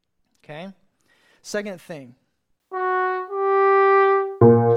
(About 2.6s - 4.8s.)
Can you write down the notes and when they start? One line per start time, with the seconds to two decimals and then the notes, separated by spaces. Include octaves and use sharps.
2.73 F#4
3.30 G4
4.41 A#2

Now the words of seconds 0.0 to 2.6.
Okay? Second thing,